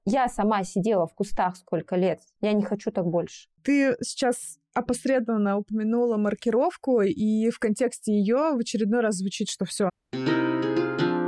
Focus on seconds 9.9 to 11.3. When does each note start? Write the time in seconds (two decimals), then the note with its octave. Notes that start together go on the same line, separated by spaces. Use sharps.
10.13 C3
10.26 D#4 E4 A#4 D#5
10.62 G#4
10.76 F4
10.98 F3 C4 D4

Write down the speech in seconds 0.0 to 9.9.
я сама сидела в кустах сколько лет, я не хочу так больше. Ты сейчас опосредованно упомянула маркировку, и в контексте ее в очередной раз звучит, что все,